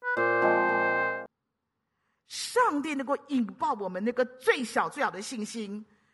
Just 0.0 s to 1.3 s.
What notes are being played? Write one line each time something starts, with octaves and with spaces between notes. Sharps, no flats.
B4
A#2 C5
F3 G#3 C4
A#2